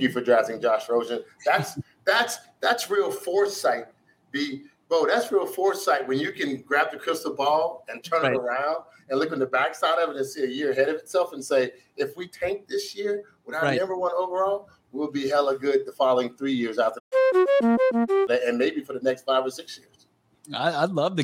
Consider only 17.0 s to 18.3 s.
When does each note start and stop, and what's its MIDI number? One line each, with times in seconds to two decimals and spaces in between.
17.13 17.31 72
17.33 17.45 66
17.47 17.59 73
17.62 17.75 58
17.78 17.91 72
17.93 18.03 58
18.09 18.23 67